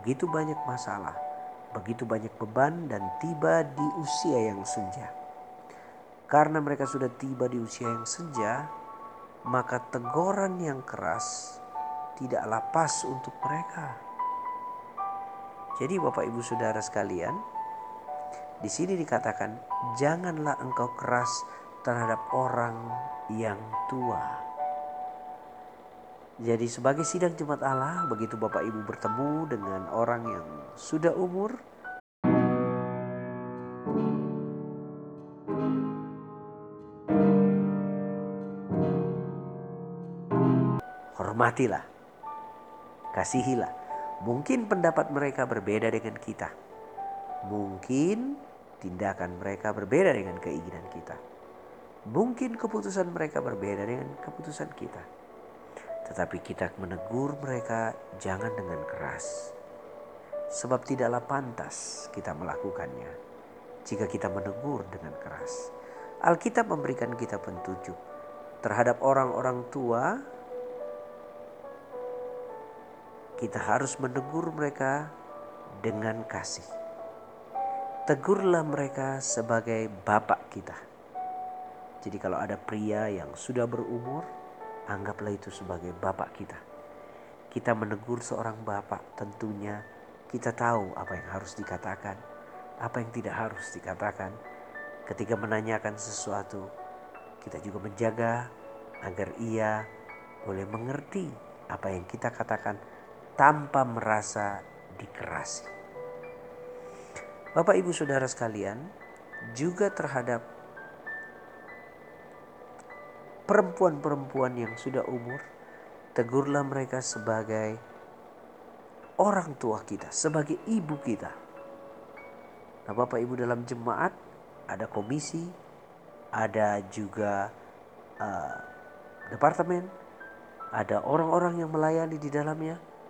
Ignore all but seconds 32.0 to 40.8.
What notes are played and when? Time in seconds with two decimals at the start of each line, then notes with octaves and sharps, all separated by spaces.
32.24 B2 F#3 B3 D#4
33.86 D3 F#3 A3 C#4
35.47 D#3 G#3 C4 D#4
37.08 D3 G3 A#3 D#4
38.70 F2 C#3 F#3 A#3 D#4
40.30 C3 F3 G#3 C4 E4